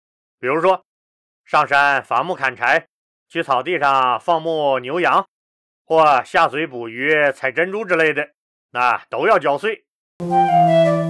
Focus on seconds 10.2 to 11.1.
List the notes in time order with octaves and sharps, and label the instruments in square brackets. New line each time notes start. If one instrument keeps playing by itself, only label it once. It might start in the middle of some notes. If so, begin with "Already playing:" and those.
Already playing: [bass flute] F3
[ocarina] G5
[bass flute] E3 [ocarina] F5
[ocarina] E5
D5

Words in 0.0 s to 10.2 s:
比如说上山伐木砍柴、去草地上放牧牛羊。或下水捕鱼、采珍珠之类的，那都要交税。